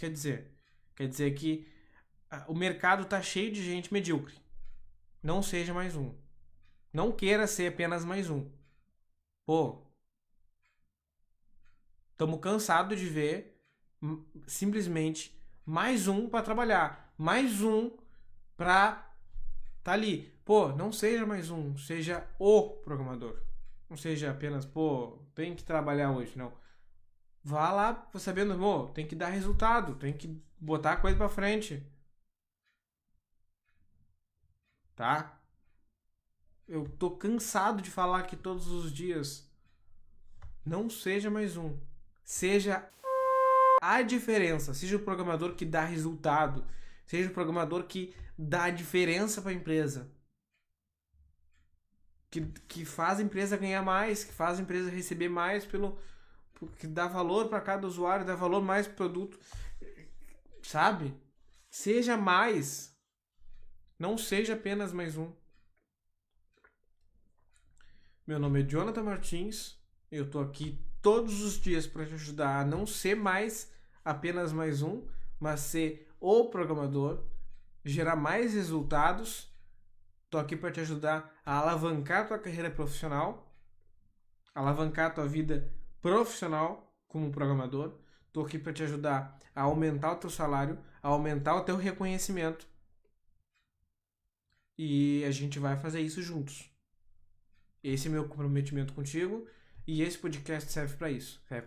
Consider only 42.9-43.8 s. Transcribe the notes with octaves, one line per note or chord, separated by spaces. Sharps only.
C5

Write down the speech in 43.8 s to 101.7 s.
a diferença. Seja o programador que dá resultado. Seja o programador que dá diferença para a empresa. Que, que faz a empresa ganhar mais, que faz a empresa receber mais pelo que dá valor para cada usuário, dá valor mais pro produto. Sabe? Seja mais. Não seja apenas mais um. Meu nome é Jonathan Martins. Eu tô aqui todos os dias para te ajudar a não ser mais apenas mais um, mas ser o programador, gerar mais resultados. Tô aqui para te ajudar a alavancar tua carreira profissional, alavancar tua vida profissional como programador. Tô aqui para te ajudar a aumentar o teu salário, a aumentar o teu reconhecimento. E a gente vai fazer isso juntos. Esse é meu comprometimento contigo e esse podcast serve para isso, serve